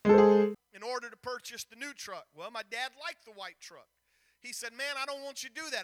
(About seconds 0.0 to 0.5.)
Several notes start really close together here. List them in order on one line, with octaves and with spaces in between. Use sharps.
G#3 A4 C5 G#4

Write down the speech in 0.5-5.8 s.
in order to purchase the new truck. Well, my dad liked the white truck. He said, Man, I don't want you to do that.